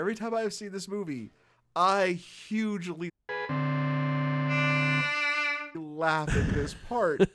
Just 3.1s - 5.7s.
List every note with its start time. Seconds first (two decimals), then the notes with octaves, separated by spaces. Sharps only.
3.29 G#4 B4
3.49 D3 C4
4.48 D4